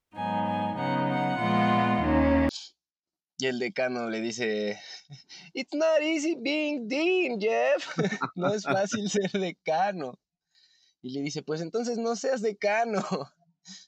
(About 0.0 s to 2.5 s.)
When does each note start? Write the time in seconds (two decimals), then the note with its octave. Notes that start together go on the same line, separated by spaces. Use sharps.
0.16 G#2 F#3 B3 D#4 G#5
0.47 G#5
0.77 C#3 F#3 B3 D#4 F#5
1.08 F#5
1.39 A#2 F3 G#3 B3 F4
2.01 D#2 D#3 A#3 C#4